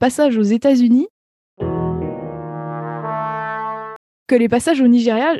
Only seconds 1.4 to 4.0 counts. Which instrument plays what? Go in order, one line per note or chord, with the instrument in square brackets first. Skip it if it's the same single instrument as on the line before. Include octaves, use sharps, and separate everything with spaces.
[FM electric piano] E2 B2 G#3 [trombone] F#3
[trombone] A#2 [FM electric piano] D#3
[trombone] A3